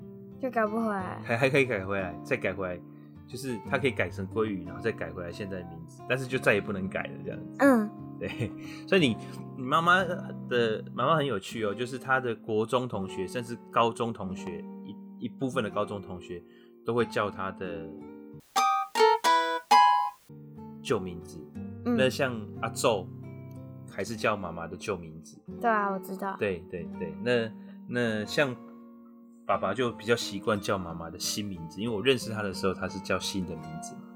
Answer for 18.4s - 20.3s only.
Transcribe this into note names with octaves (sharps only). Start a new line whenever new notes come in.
G5 D6 D#6
A4 A#4 A#5
E4 B4 B5
G#5 B5 C6